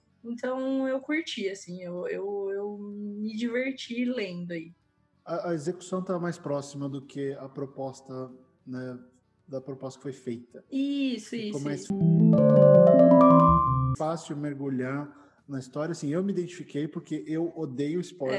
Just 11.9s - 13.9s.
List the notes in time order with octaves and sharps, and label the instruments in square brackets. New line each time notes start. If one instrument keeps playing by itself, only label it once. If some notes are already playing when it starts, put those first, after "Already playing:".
Already playing: [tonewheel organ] G3
E3
A3
[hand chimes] D5
[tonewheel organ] D3 [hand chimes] C5
[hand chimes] D5
[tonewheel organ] G3 [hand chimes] C5
[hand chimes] D5
[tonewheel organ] F3 [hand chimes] D5
[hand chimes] E5
[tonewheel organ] C4
[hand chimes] D5
[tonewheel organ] C4 [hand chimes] B5
[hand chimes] D6
[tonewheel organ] E3 [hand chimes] C6
[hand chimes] D6
[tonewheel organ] D2
C3